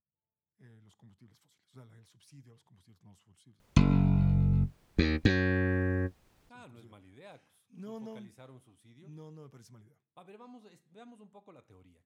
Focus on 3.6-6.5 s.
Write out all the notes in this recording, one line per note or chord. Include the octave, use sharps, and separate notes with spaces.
F#1
D#2
F#2